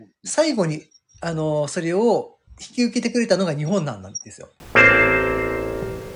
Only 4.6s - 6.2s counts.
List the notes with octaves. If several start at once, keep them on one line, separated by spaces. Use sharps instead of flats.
A1 A#3 C4 C5 A5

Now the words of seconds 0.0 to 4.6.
最後に、あの、それを引き受けてくれたのが日本なんですよ。